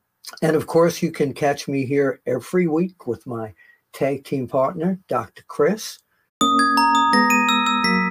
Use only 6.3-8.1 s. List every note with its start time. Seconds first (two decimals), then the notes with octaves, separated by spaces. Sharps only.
6.41 A#3 C#4 D#6
6.59 G#6
6.77 A#5
6.95 D#6
7.13 G#3 B3 A#6
7.30 D#7
7.49 E6
7.66 E6
7.84 F#3 A#3 B6